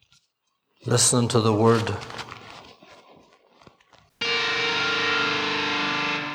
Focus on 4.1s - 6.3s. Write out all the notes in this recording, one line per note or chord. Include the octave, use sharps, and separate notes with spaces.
D3 A#4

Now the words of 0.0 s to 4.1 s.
listening to the word.